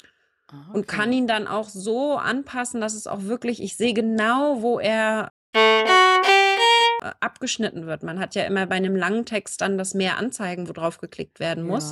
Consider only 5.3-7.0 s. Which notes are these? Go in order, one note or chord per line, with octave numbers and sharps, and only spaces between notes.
A3
F#4
G4
A#4